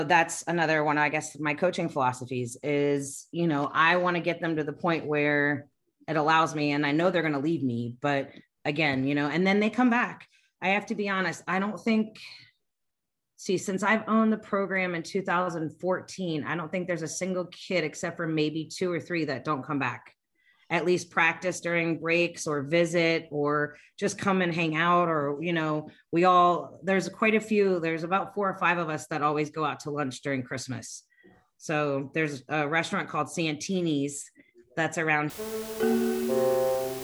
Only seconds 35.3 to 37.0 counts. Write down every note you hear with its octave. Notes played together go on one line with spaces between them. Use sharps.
A3
A#3 F#4 A4
C3